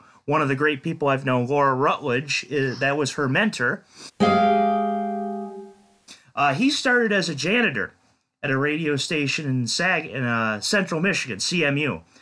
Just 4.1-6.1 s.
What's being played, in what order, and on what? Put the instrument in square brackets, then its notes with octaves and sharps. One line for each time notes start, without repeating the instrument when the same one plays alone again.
[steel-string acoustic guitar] G#3 G4 F5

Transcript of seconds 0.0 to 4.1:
one of the great people I've known, Laura Rutledge, is, that was her mentor.